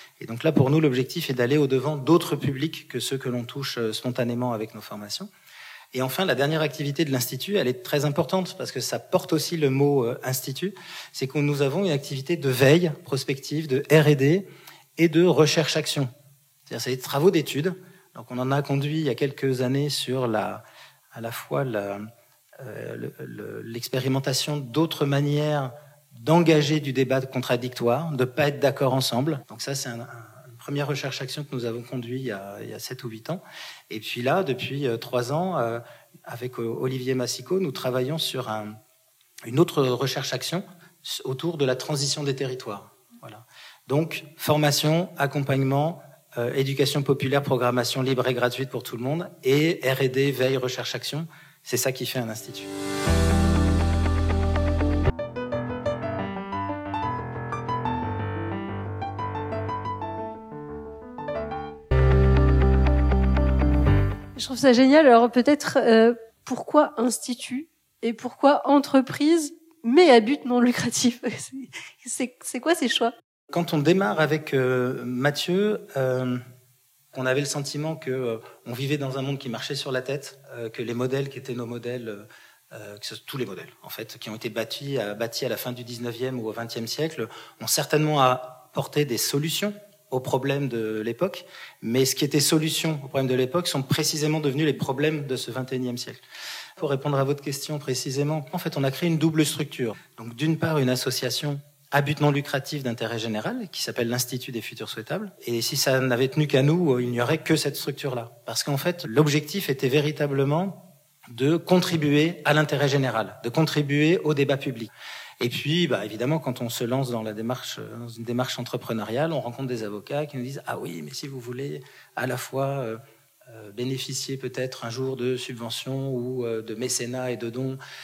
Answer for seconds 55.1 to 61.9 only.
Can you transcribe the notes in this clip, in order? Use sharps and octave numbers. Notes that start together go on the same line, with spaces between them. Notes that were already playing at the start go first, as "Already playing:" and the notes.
Already playing: E2
E1 D5
B2 B4
E1 D5
E1 B4
E1 D5
G2 E5
G3
G3
G2 B5
D4
G2
A5
E1 B5
E1
E1
E1 D6
E1 B5
E2 A5
G1
G1
E3
G3
G1
G1
G1 G5
G1 B5
D3 A5
G1 E5
G1 B5
G1 B5
E4 A5
A3
A3
D3
D2
A3
B3
D3 A5
D5
D2 E5
D2 G5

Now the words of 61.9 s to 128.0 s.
Je trouve ça génial. Alors peut-être pourquoi institut et pourquoi entreprise, mais à but non lucratif? C'est quoi ces choix? Quand on démarre avec euh, Mathieu, euh, on avait le sentiment que euh, on vivait dans un monde qui marchait sur la tête, euh, que les modèles qui étaient nos modèles, que tous les modèles en fait, qui ont été bâtis à, bâtis à la fin du 19e ou au 20e siècle, ont certainement apporté des solutions aux problèmes de l'époque, mais ce qui était solution aux problèmes de l'époque sont précisément devenus les problèmes de ce 21e siècle. Pour répondre à votre question précisément, en fait, on a créé une double structure. Donc, d'une part, une association à but non lucratif d'intérêt général qui s'appelle l'Institut des futurs souhaitables. Et si ça n'avait tenu qu'à nous, il n'y aurait que cette structure-là. Parce qu'en fait, l'objectif était véritablement de contribuer à l'intérêt général, de contribuer au débat public. Et puis, bah, évidemment, quand on se lance dans la démarche, dans une démarche entrepreneuriale, on rencontre des avocats qui nous disent ah oui, mais si vous voulez à la fois euh, euh, bénéficier peut-être un jour de subventions ou euh, de mécénat et de dons,